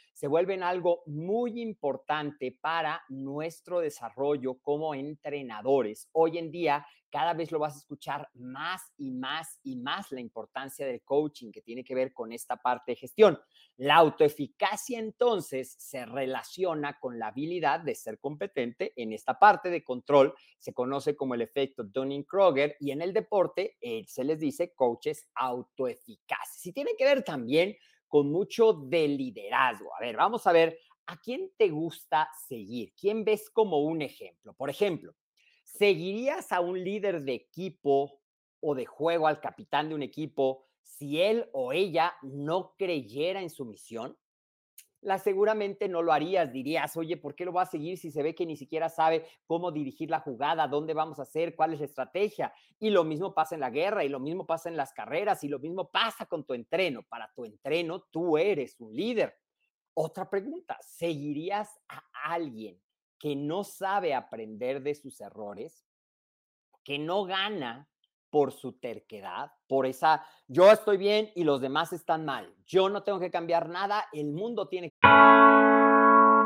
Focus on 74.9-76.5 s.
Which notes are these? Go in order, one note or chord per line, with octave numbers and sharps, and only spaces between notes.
A3 C#4 B4